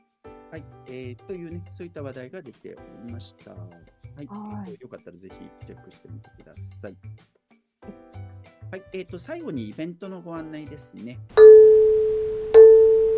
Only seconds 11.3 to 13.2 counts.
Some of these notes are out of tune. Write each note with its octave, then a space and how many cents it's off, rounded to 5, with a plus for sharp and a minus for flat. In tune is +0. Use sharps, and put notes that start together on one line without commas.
A4 -25
A4 +15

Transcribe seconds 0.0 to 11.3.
はい、えー、というね、そういった話題が出ておりました。はい、はいえーとよかったらぜひチェックしてみてください。はい、えー、と最後にイベントのご案内ですね。